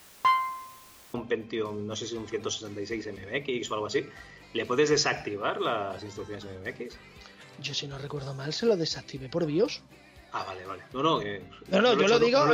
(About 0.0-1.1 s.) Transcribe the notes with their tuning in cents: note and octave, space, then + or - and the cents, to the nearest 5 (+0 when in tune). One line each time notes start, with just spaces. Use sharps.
C6 -10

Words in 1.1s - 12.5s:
un Pentium, no sé si un 166 MMX o algo así. ¿Le puedes desactivar las instrucciones MMX? Yo si no recuerdo mal se lo desactivé por BIOS. Ah, vale, vale. No, no, que- No, no, yo lo hecho- digo, No lo